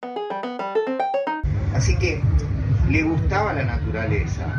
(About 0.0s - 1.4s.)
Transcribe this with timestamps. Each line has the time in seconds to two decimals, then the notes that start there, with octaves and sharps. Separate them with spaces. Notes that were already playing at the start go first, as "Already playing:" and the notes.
0.03 B3
0.16 G#4
0.30 G3
0.43 B3
0.59 G3
0.75 A4
0.87 C4
1.00 G5
1.14 C#5
1.27 D#4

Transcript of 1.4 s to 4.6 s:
Así que le gustaba la naturaleza.